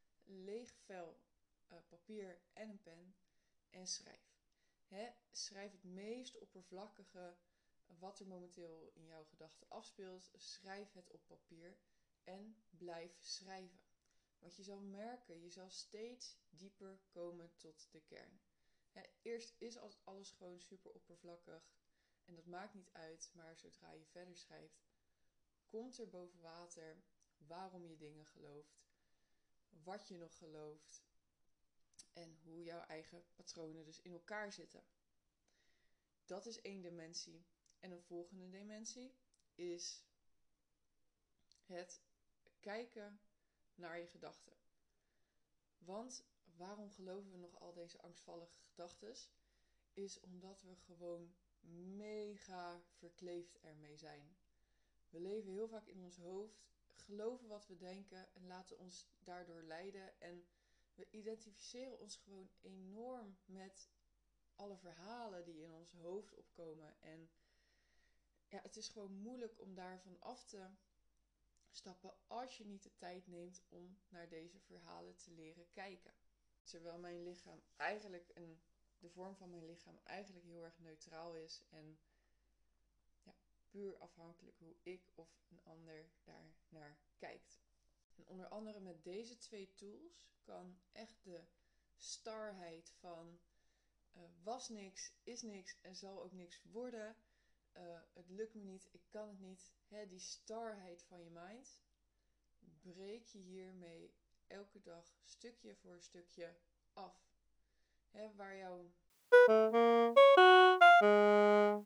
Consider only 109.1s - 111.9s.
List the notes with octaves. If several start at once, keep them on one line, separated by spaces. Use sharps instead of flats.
B4
A3
A#3
C#5
F#4
F5
G#3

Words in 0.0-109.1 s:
leeg vel uh, papier en een pen en schrijf schrijf het meest oppervlakkige wat er momenteel in jouw gedachten afspeelt. Schrijf het op papier en blijf schrijven. Want je zal merken, je zal steeds dieper komen tot de kern. eerst is alles gewoon super oppervlakkig en dat maakt niet uit, maar zodra je verder schrijft, komt er boven water waarom je dingen gelooft, wat je nog gelooft en hoe jouw eigen patronen dus in elkaar zitten. Dat is één dimensie. En een volgende dimensie is het kijken naar je gedachten. Want waarom geloven we nog al deze angstvallige gedachten? Is omdat we gewoon mega verkleefd ermee zijn. We leven heel vaak in ons hoofd, geloven wat we denken en laten ons daardoor leiden. En we identificeren ons gewoon enorm met alle verhalen die in ons hoofd opkomen. En ja, het is gewoon moeilijk om daarvan af te stappen als je niet de tijd neemt om naar deze verhalen te leren kijken. Terwijl mijn lichaam eigenlijk een, de vorm van mijn lichaam eigenlijk heel erg neutraal is en ja, puur afhankelijk hoe ik of een ander daar naar kijkt. En onder andere met deze twee tools kan echt de starheid van uh, was niks, is niks en zal ook niks worden. Uh, het lukt me niet, ik kan het niet. Hè, die starheid van je mind breek je hiermee elke dag stukje voor stukje af. Hè, waar jouw